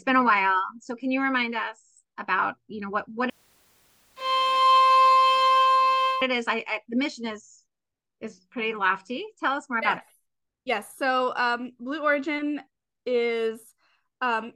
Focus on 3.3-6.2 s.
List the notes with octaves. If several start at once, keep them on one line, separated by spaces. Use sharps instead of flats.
C5 C6